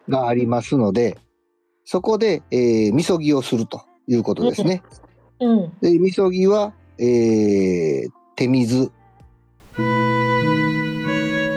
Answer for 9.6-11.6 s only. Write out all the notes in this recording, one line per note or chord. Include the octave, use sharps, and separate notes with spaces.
B2 A3 E4 B4
D#3 A3 D#4
D#3 A3 D#4 C#5